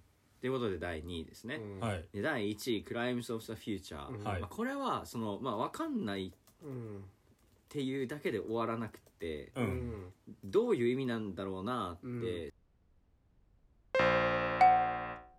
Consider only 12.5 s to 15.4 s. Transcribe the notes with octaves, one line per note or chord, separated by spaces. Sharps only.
A#1 C5
F#5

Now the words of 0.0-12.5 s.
ということで第2位ですね、うん。はい。で第1位「クライムス・オブ・ザ・フューチャー」うん。はい。まあ、これはその、まあ、分かんないっうんていうだけで終わらなくって、ううん。んどういう意味なんだろうなって、うん。